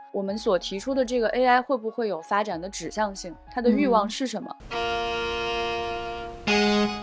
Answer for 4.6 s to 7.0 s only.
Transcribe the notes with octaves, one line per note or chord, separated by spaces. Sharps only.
A#3 F4
G#3 G#4 F#5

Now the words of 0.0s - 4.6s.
我们所提出的这个 AI 会不会有发展的指向性？它的欲望是什么？